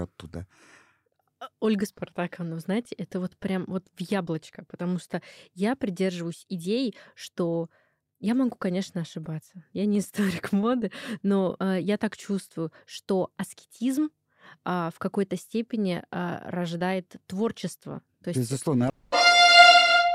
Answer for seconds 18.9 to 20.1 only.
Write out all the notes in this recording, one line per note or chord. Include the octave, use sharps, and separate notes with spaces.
F5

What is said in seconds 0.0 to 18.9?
оттуда. Ольга Спартаковна, знаете, это вот прям вот в яблочко, потому что я придерживаюсь идеи, что я могу, конечно, ошибаться. Я не историк моды, но э, я так чувствую, что аскетизм э, в какой-то степени э, рождает творчество. То есть, Безусловно,